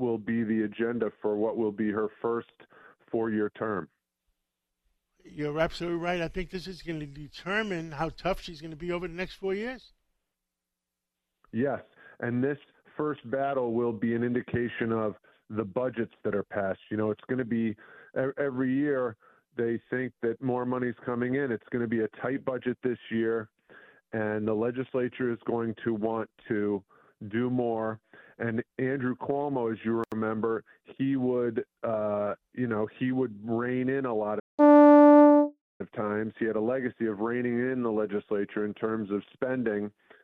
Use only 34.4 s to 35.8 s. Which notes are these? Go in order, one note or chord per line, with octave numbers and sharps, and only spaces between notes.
D4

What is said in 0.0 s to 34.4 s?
will be the agenda for what will be her first four-year term? You're absolutely right. I think this is going to determine how tough she's going to be over the next four years. Yes, and this first battle will be an indication of the budgets that are passed. You know, it's going to be every year they think that more money's coming in. It's going to be a tight budget this year, and the legislature is going to want to do more. And Andrew Cuomo, as you remember, he would, uh, you know, he would rein in a lot